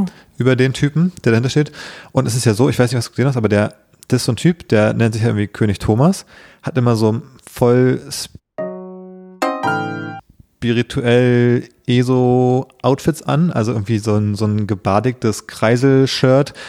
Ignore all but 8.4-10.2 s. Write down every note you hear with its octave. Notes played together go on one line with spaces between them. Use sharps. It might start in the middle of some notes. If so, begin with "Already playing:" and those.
F#3 D#5
C4 C#4 E4 D#5 F#5
A2 D3 E3 G5 A#5 B5 F6